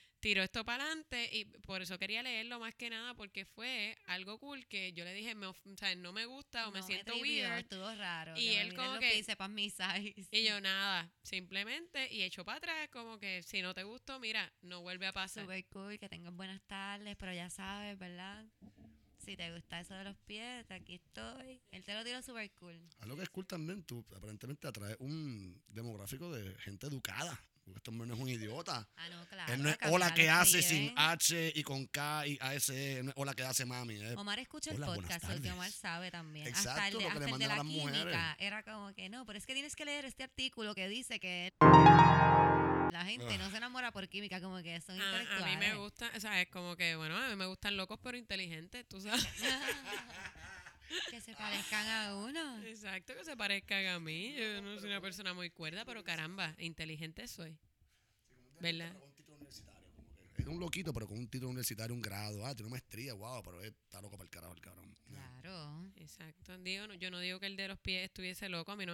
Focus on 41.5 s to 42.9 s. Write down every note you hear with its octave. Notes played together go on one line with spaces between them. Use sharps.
F2 C3 D#3 C6
A#5
G#5
A#5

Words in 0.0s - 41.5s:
tiró esto para adelante y por eso quería leerlo más que nada porque fue algo cool que yo le dije, me o sea, no me gusta o me No, siento tripió, weird. Estuvo raro. Y que me él como que- bíceps, mi size. Y yo nada, simplemente, y echó para atrás, como que si no te gustó, mira, no vuelve a pasar. Super cool, que tengas buenas tardes, pero ya sabes, ¿verdad? Si te gusta eso de los pies, aquí estoy. Él te lo tiró super cool. Algo que es cool también, tú aparentemente atraes un demográfico de gente educada. Este hombre no es un idiota. Ah, no, claro. Él no es hola que hace escriben. sin H y con K y ASE. No es hola que hace mami. es- Omar escucha el podcast, porque tardes. Omar sabe también. Exacto, hasta el de, lo que hasta le el de la a química. mujeres. Era como que no, pero es que tienes que leer este artículo que dice que